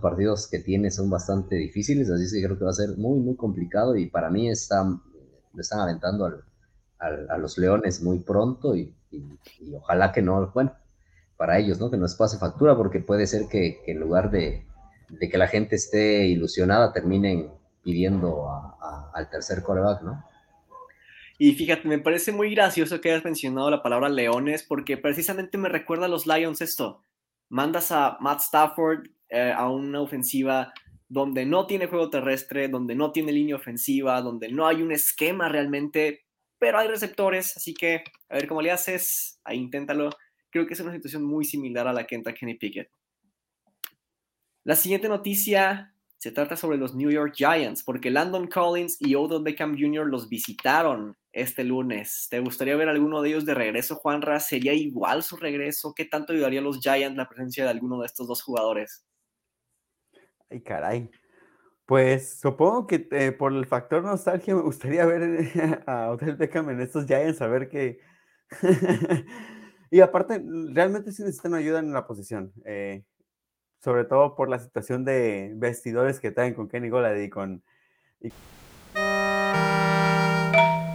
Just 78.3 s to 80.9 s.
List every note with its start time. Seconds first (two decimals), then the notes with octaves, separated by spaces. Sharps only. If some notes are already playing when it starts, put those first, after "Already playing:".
78.96 G3 D#5
79.53 E3 A#4
80.54 E5 A#5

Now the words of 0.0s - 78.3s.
partidos que tiene son bastante difíciles, así que creo que va a ser muy, muy complicado y para mí están, lo están aventando a los Leones muy pronto y, ojalá que no, bueno, para ellos, ¿no? Que no les pase factura porque puede ser que, en lugar de, que la gente esté ilusionada terminen pidiendo al tercer coreback, ¿no? Y fíjate, me parece muy gracioso que hayas mencionado la palabra leones, porque precisamente me recuerda a los Lions esto. Mandas a Matt Stafford eh, a una ofensiva donde no tiene juego terrestre, donde no tiene línea ofensiva, donde no hay un esquema realmente, pero hay receptores, así que a ver cómo le haces, ahí inténtalo. Creo que es una situación muy similar a la que entra Kenny Pickett. La siguiente noticia se trata sobre los New York Giants, porque Landon Collins y Odell Beckham Jr. los visitaron este lunes. ¿Te gustaría ver alguno de ellos de regreso, Juanra? ¿Sería igual su regreso? ¿Qué tanto ayudaría a los Giants la presencia de alguno de estos dos jugadores? Ay, caray. Pues supongo que eh, por el factor nostalgia me gustaría ver a Odell Beckham en estos Giants, a ver qué. y aparte, realmente sí necesitan ayuda en la posición. Eh, sobre todo por la situación de vestidores que traen con Kenny Golad y con, y